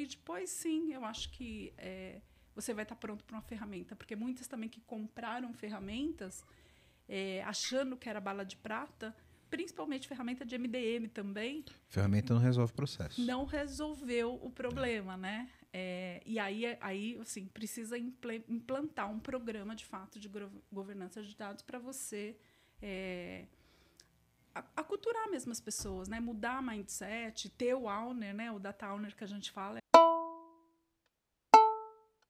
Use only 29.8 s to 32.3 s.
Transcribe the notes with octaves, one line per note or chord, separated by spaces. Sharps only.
E4
A4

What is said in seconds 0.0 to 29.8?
ir depois sim, eu acho que é, você vai estar tá pronto para uma ferramenta, porque muitas também que compraram ferramentas é, achando que era bala de prata, principalmente ferramenta de MDM também. Ferramenta não resolve o processo. Não resolveu o problema, né? É, e aí, aí assim, precisa implantar um programa de fato de governança de dados para você é, aculturar mesmo as pessoas, né? mudar a mindset, ter o owner, né? o data owner que a gente fala,